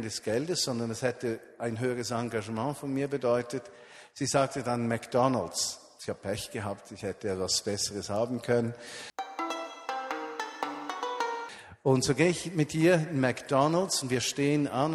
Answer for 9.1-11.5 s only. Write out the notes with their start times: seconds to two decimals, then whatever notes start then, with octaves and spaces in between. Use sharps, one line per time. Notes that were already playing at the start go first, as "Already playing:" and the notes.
9.19 G5
9.39 E4
9.50 E5
9.89 C4
10.11 D#3
10.40 A4
10.63 D3
10.89 F#4
11.03 B4
11.20 A#4